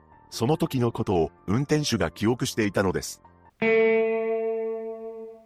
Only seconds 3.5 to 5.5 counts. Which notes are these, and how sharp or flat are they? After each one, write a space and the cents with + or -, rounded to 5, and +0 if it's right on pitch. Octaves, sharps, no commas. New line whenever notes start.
A3 +30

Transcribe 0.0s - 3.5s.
その時のことを運転手が記憶していたのです。